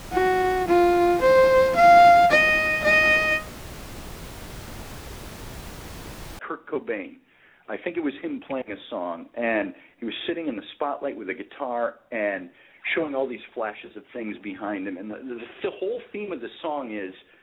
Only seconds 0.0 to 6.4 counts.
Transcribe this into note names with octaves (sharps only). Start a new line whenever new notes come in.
F#4
F4
C5
F5
D#5
D#5